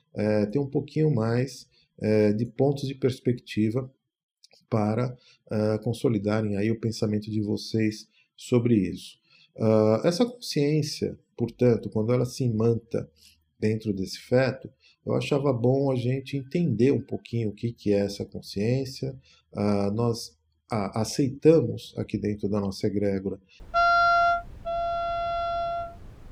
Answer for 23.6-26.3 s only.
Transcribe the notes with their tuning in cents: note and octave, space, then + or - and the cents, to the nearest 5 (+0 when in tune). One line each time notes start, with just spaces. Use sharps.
F5 -20
F5 -35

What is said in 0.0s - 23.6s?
é, ter um pouquinho mais é, de pontos de perspectiva para é, consolidarem aí o pensamento de vocês sobre isso. Uh, essa consciência, portanto, quando ela se imanta dentro desse feto, eu achava bom a gente entender um pouquinho o que, que é essa consciência. Uh, nós aceitamos aqui dentro da nossa egrégora